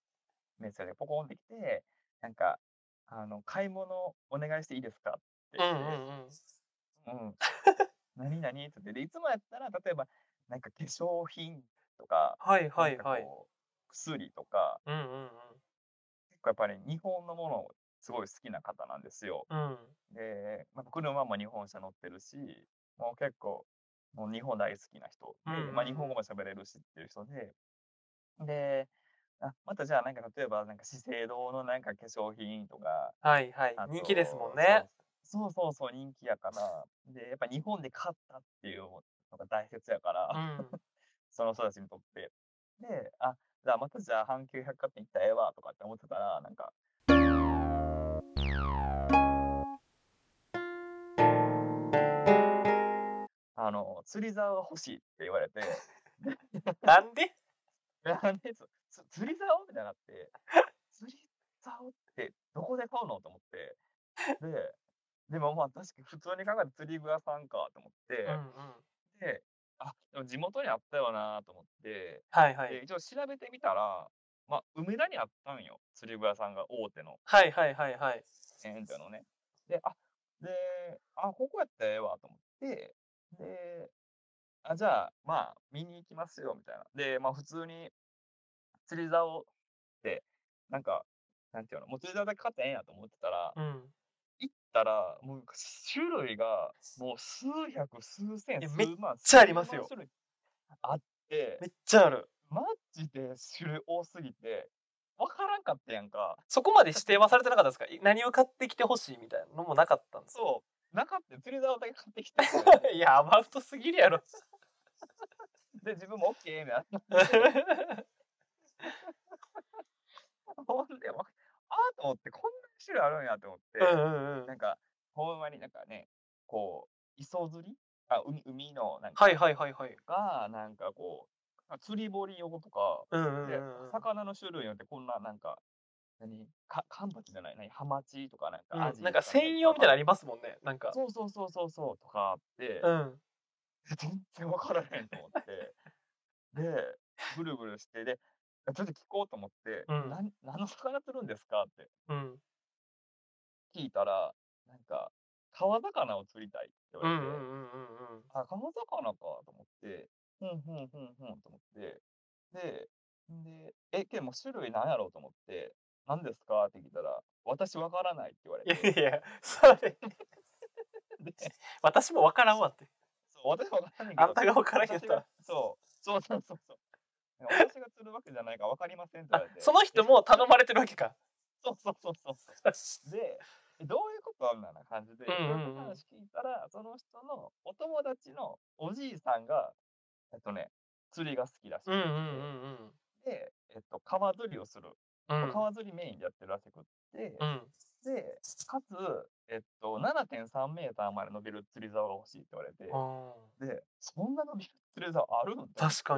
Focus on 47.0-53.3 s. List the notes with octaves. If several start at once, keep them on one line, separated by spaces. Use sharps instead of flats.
D#2 C#4 F4 D5
C#2
C#4 G#5
F4
A#2 D#3 F3 A3
D3 C4
G3 G#3 F#4
G#3 A#4